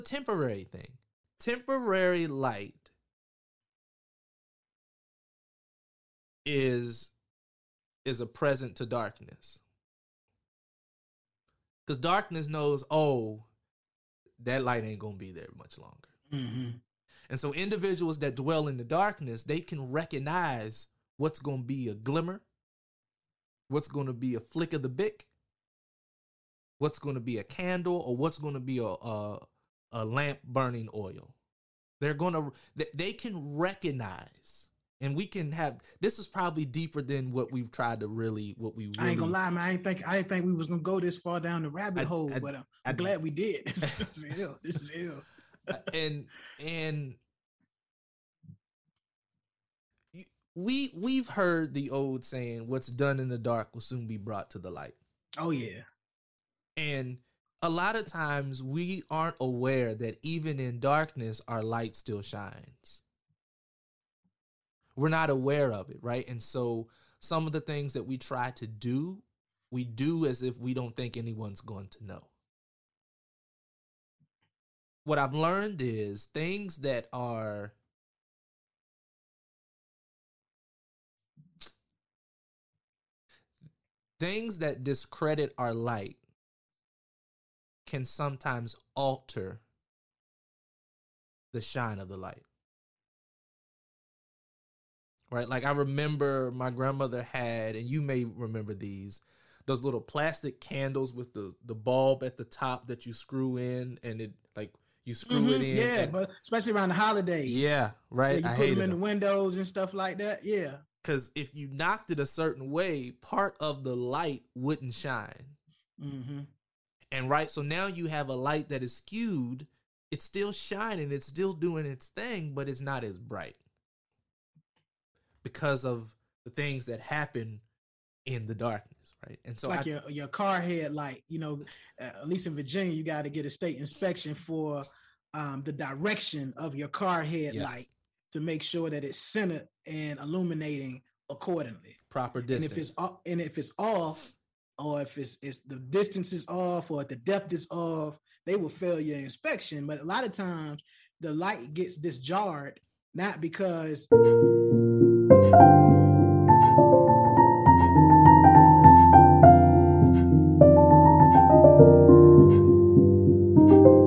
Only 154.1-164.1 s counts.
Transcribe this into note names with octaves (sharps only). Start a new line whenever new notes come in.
A#2 A#4
F3
A#2
F3
G2 C5
F5
D3 F3 G5
G2
D3 F3
A#2 A5
A5
F3 D5
C5
A#2 A5
A5
F3 A#5
F2 A#5
A#5
D#3 A5
A5
F2 A#5
G5
D#3 A5
F2 A5
D3 F3 G5
F2 F5
D3 F3
F2
D#3
F2 D5
A5
D#3 A5
A#5
F2 A5
G5
D3 F3 D#5
D5
F2 A#4
D3 F3 F4
G2
F3
G2
F3
G2 D#4
G4
F3 C5